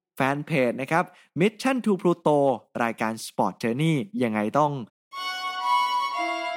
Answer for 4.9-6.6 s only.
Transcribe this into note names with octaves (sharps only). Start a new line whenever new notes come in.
F#5 C#6
B5 C#6
E4 F5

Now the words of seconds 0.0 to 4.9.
ฟนเพจนะครับ Mission to Pluto รายการ Sport Journey ยังไงต้อง